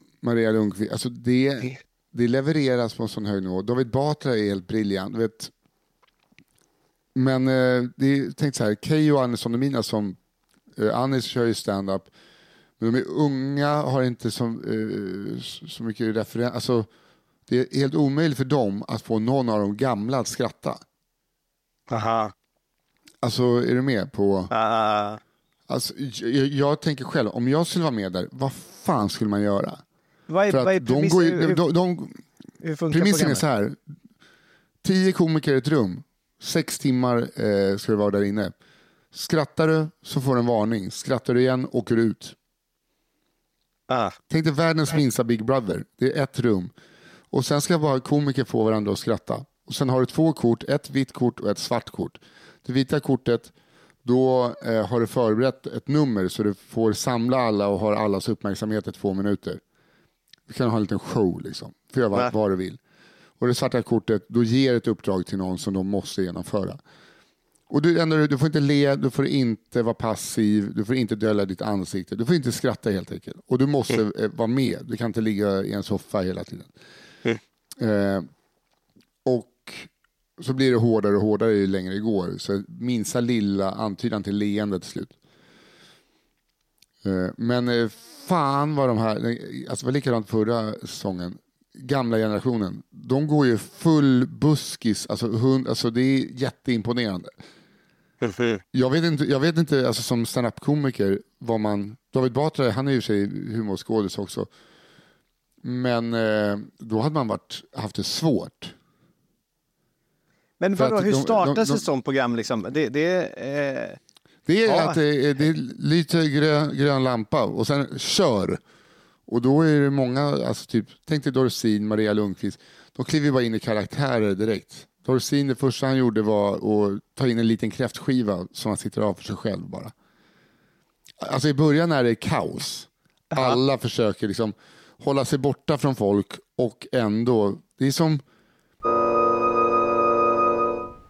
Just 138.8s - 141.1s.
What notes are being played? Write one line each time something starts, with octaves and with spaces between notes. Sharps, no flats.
F#2 A#2 D3 B4 D#6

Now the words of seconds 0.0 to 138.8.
Maria Lundqvist, alltså det, det levereras på en sån hög nivå. David Batra är helt briljant. Vet. Men eh, det är, tänk så här, Keyyo och Andersson och Mina som, eh, Anis kör ju stand-up. Men de är unga, har inte så, eh, så- mycket referens. Alltså, det är helt omöjligt för dem att få någon av de gamla att skratta. Aha. Alltså, är du med på... Ah, Alltså, jag, jag tänker själv, om jag skulle vara med där, vad fan skulle man göra? vad är, vad är att de premissen? går ju, de, de, funkar premissen är så här. Tio komiker i ett rum. Sex timmar eh, ska du vara där inne. Skrattar du så får du en varning. Skrattar du igen åker du ut. Ah, Tänk dig världens minsta Big Brother. Det är ett rum. Och sen ska bara komiker få varandra att skratta. Och sen har du två kort, ett vitt kort och ett svart kort. Det vita kortet, då eh, har du förberett ett nummer så du får samla alla och har allas uppmärksamhet i två minuter. Du kan ha en liten show liksom. Får göra Va? vad, vad du vill. Och det svarta kortet, då ger ett uppdrag till någon som de måste genomföra. Och du, ändå, du får inte le, du får inte vara passiv, du får inte dölja ditt ansikte, du får inte skratta helt enkelt. Och du måste eh, vara med, du kan inte ligga i en soffa hela tiden. Eh, och så blir det hårdare och hårdare ju längre det går. Så minsta lilla antydan till leende till slut. Eh, men eh, fan vad de här, alltså det var likadant förra säsongen. Gamla generationen, de går ju full buskis, alltså, hund, alltså det är jätteimponerande. Jag vet inte, jag vet inte alltså, som standup-komiker vad man... David Batra, han är ju sig humorskådis också. Men eh, då hade man varit, haft det svårt. men vadå, hur startas ett sånt program? Liksom? Det, det, eh, Det är Ja. att det är, det är lite grön, grön lampa och sen kör. Och då är det många, alltså typ, tänk dig Dorsin, Maria Lundqvist. De kliver bara in i karaktärer direkt. Dorsin, det första han gjorde var att ta in en liten kräftskiva som han sitter av för sig själv bara. Alltså i början är det kaos. Alla försöker liksom hålla sig borta från folk och ändå, det är som,